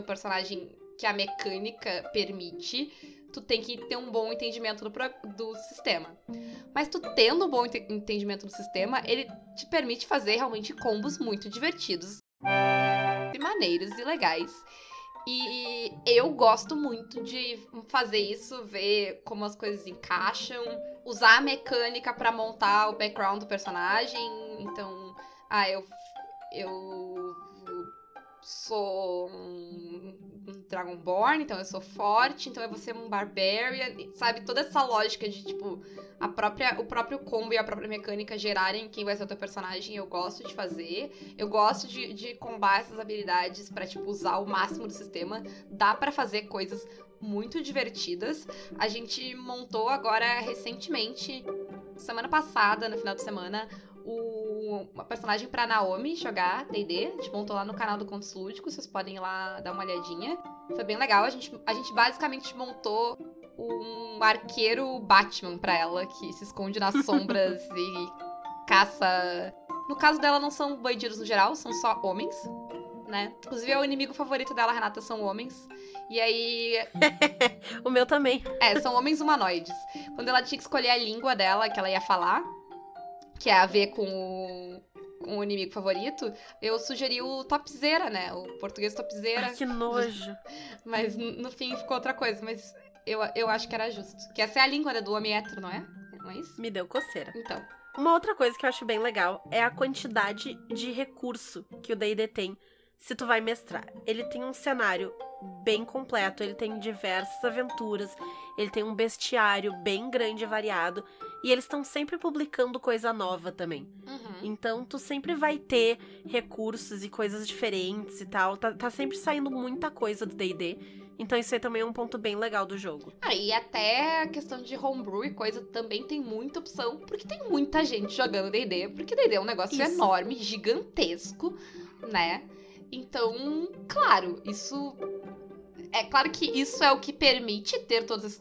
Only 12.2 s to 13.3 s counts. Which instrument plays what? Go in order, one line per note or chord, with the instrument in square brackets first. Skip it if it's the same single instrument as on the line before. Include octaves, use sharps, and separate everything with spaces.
[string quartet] C3 G3 E5 [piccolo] G5